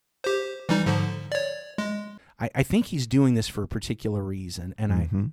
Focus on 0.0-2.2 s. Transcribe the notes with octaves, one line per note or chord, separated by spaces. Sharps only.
G4 C5
E3 G3 D#4
G#2 D3 F3
C#5 D5
G#3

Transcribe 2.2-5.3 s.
I, I think he's doing this for a particular reason, and I mm-hmm.